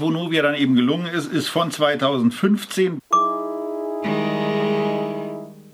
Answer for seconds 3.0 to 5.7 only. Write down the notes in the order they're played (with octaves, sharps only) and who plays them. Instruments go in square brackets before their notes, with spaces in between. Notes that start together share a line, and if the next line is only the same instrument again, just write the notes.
[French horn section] D#4 E4 G#4 [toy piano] D6
[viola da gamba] D#3 G3 G#3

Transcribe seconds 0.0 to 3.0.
Vonovia dann eben gelungen ist, ist von 2015